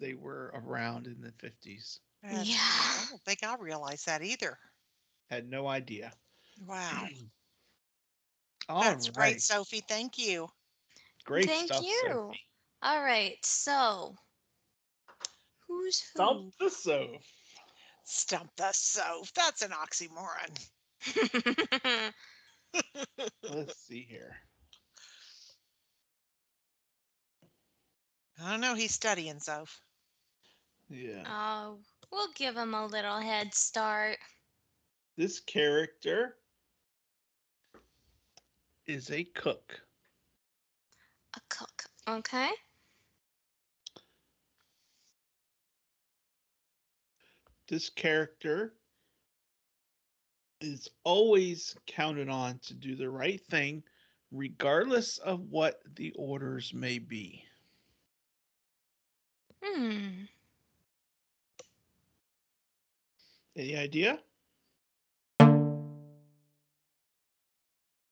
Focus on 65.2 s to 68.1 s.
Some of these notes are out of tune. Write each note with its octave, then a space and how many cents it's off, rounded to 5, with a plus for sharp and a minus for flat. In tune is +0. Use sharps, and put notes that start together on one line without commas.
D3 +0 A#3 -35 D4 -15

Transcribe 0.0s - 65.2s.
they were around in the 50s. That's- Yeah. I don't think I realized that either. Had no idea. Wow. All That's right. great, Sophie. Thank you. Great Thank stuff, you. Sophie. All right, so who's who? Stump the Soph. Stump the Soph. That's an oxymoron. Let's see here. I don't know. He's studying, Soph. Yeah. oh, we'll give him a little head start. this character is a cook. A cook, okay? This character is always counted on to do the right thing, regardless of what the orders may be. Hmm. Any idea?